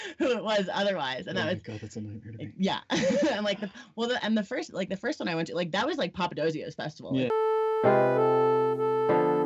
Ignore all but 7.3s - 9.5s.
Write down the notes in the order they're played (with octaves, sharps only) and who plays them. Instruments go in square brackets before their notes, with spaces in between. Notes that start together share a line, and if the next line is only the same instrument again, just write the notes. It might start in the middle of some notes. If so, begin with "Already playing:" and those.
Already playing: [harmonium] A4
[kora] C3 G#3 C4 F4 [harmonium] B4
[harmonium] A4
A4
[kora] D3 F3 B3 D4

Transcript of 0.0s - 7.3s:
who it was otherwise and oh that my was god, that's a nightmare to me. yeah and like the well the, and the first like the first one i went to like that was like papadosio's festival like Yeah.